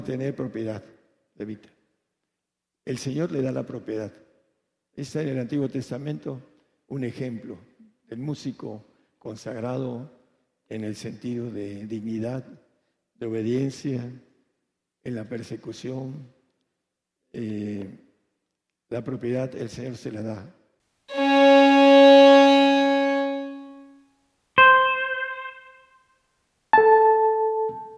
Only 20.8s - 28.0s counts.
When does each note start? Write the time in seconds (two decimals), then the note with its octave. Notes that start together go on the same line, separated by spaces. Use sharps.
21.13 C#4 C#5
24.58 C5
26.73 A4 A5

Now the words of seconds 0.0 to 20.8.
tener propiedad, levita. El Señor le da la propiedad. Está en el Antiguo Testamento un ejemplo del músico consagrado en el sentido de dignidad, de obediencia, en la persecución. Eh, la propiedad el Señor se la da